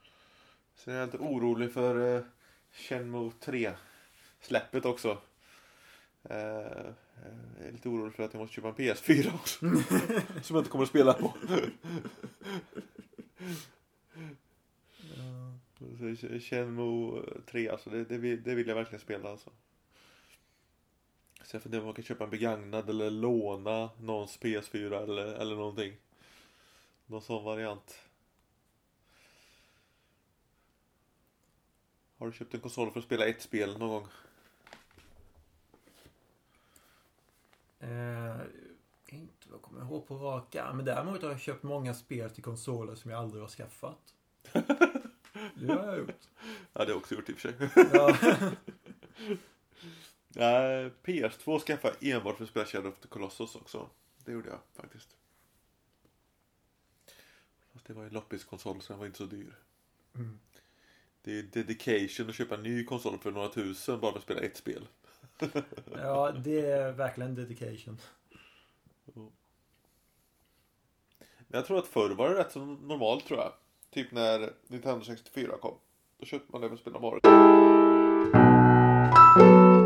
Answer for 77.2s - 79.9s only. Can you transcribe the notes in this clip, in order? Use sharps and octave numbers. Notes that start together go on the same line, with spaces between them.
G#3 E4 G4 A4
B1 B2
B5 E6
F#3 B3 A4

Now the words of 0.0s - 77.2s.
Sen är jag lite orolig för Shenmue 3 släppet också. Eh, jag är lite orolig för att jag måste köpa en PS4 också. som jag inte kommer att spela på. Så Shenmue 3, alltså det, det, vill, det vill jag verkligen spela alltså. Så jag funderar om jag kan köpa en begagnad eller låna någons PS4 eller, eller någonting. Någon sån variant. Har du köpt en konsol för att spela ett spel någon gång? Eh, inte vad jag kommer ihåg på rak arm. Men däremot har jag köpt många spel till konsoler som jag aldrig har skaffat. Det har jag gjort. Ja, det har jag också gjort i och för sig. Ja. Nej, PS2 skaffade jag enbart för att spela Shadow of the Colossus också. Det gjorde jag faktiskt. Fast det var en loppiskonsol så den var inte så dyr. Mm. Det är dedication att köpa en ny konsol för några tusen bara för att spela ett spel. ja, det är verkligen dedication. Men jag tror att förr var det rätt så normalt tror jag. Typ när Nintendo 64 kom. Då köpte man det för att spela Mario